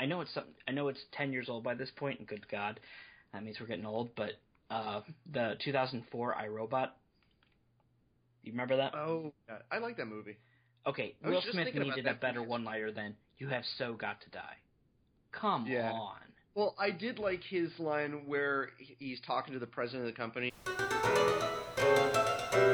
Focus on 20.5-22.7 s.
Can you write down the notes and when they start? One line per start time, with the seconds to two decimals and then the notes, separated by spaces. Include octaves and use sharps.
20.66 F#4
20.79 G4
20.91 A4
21.03 E3 G#3 B3 A#4
21.16 D5
21.28 D#5
21.41 E5
21.77 C#3 E3 A3 C4 D#5
21.96 F5
22.14 E5
22.27 F5
22.39 F5
22.52 B2 G3 C4 E5